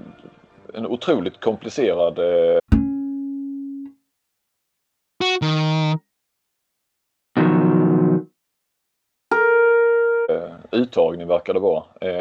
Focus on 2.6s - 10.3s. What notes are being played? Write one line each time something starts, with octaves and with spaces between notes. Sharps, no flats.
C#4
F#4
D#3
B2 D#3 F3 F#3
A#4